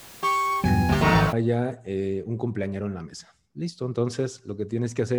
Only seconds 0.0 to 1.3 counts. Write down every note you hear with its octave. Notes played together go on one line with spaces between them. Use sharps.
G4 C#6
E2 G2 B2 F3 F#3 B3 G#5
G1 D2 C3 A#3 G4
E2 D#3 A3 G4 G#4 E5 A#5
G#1 B4 C#5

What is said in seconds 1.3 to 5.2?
haya un cumpleañero en la mesa. Listo, entonces lo que tienes que hacer